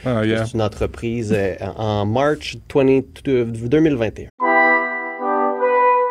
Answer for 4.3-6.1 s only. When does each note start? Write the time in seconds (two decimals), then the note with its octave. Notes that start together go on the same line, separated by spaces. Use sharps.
4.42 B3 E4 G4 B5
5.20 B3 D4 G4
5.60 B4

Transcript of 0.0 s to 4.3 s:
Ah, yeah. C'est une entreprise euh, en March 20, 2021.